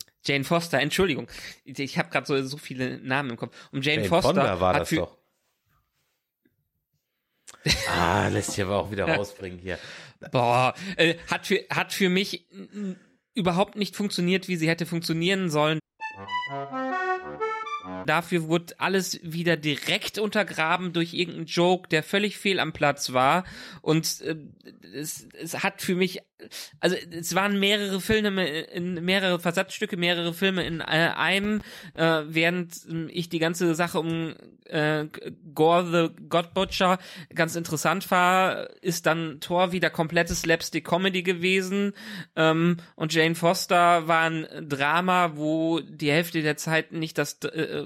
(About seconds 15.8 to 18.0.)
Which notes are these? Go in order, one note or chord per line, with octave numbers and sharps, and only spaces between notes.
A5
G2
B5
C#3
C4
F#4
D2
A4
D6
F#2